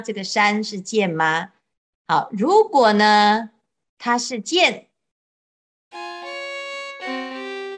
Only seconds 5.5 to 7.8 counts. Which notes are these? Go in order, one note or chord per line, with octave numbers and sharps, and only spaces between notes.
F4 G#5
C#5
C4 F#4
G4